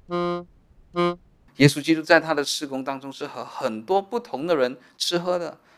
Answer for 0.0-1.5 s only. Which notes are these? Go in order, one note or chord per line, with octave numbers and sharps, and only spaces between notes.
F3
F3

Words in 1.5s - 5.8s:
耶稣基督在他的事工当中是和很多不同的人吃喝的。